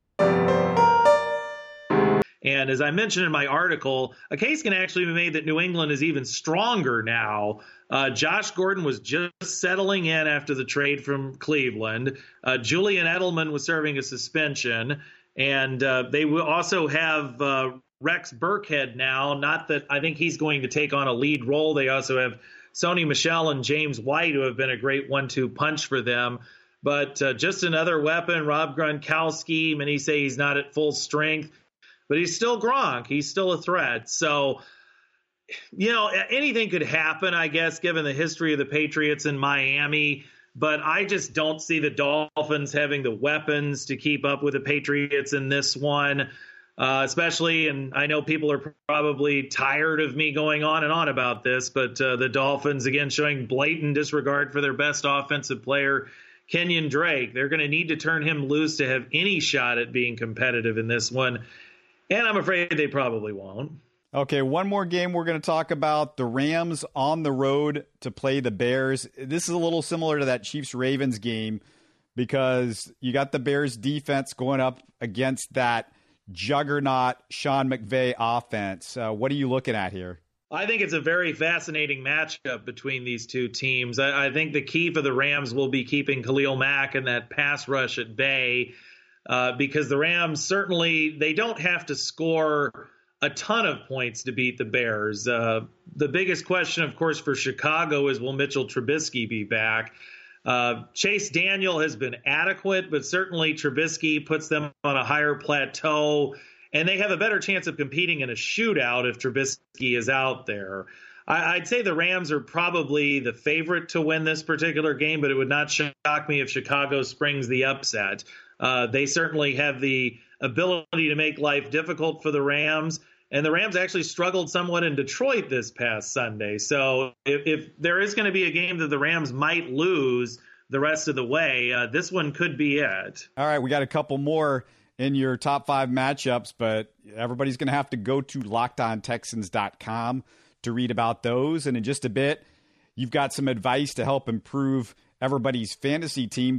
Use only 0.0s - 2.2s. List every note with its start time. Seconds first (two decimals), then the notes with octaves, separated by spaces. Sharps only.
0.19 G1 F2 C3 G3 D5
0.48 C5
0.77 A#4
1.05 D5
1.90 D2 C3 D#3 G#3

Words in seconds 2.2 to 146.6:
And as I mentioned in my article, a case can actually be made that New England is even stronger now. Uh, Josh Gordon was just settling in after the trade from Cleveland. Uh, Julian Edelman was serving a suspension. And uh, they will also have uh, Rex Burkhead now. Not that I think he's going to take on a lead role. They also have Sony Michel and James White, who have been a great one-two punch for them. But uh, just another weapon. Rob Gronkowski, many say he's not at full strength, but he's still Gronk. He's still a threat. So, you know, anything could happen, I guess, given the history of the Patriots in Miami. But I just don't see the Dolphins having the weapons to keep up with the Patriots in this one uh, especially, and I know people are probably tired of me going on and on about this, but uh, the Dolphins, again, showing blatant disregard for their best offensive player, Kenyon Drake. They're going to need to turn him loose to have any shot at being competitive in this one. And I'm afraid they probably won't. Okay, one more game we're going to talk about the Rams on the road to play the Bears. This is a little similar to that Chiefs Ravens game because you got the Bears defense going up against that juggernaut Sean McVay offense. Uh, what are you looking at here? I think it's a very fascinating matchup between these two teams. I, I, think the key for the Rams will be keeping Khalil Mack and that pass rush at bay, uh, because the Rams certainly they don't have to score a ton of points to beat the Bears. Uh, the biggest question, of course, for Chicago is will Mitchell Trubisky be back? Uh, Chase Daniel has been adequate, but certainly Trubisky puts them on a higher plateau, and they have a better chance of competing in a shootout if Trubisky is out there. I, would say the Rams are probably the favorite to win this particular game, but it would not shock me if Chicago springs the upset. Uh, they certainly have the ability to make life difficult for the Rams. And the Rams actually struggled somewhat in Detroit this past Sunday. So if, if there is going to be a game that the Rams might lose, the rest of the way. Uh, this one could be it. All right, we got a couple more in your top five matchups, but everybody's going to have to go to lockedontexans.com to read about those. And in just a bit, you've got some advice to help improve everybody's fantasy team.